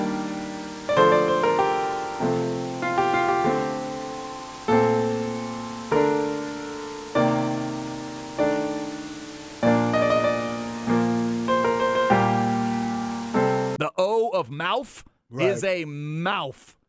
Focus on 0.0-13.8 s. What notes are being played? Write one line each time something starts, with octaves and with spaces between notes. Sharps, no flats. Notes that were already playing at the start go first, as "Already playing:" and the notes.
Already playing: D#3 G3 A#3 D4 D5
D5
D3 F3 A3 C5
D5
C5
A#4
G4
C3 F3 A3 C4
F4
G4
F4
G4
D3 A3 C4
A#2 A3 C4 A4
D3 A3 D4 A#4
C3 D#3 A#3 D5
D#3 A3 D4 D5
A#2 F3 A#3 D4 D5
D#5
D5
D#5
D5
A#2 F3 A#3
C5
A#4
C5
C5
A#2 G3 A#3 G4
C3 G3 C4 A4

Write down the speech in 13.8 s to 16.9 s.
The O of mouth is a mouth.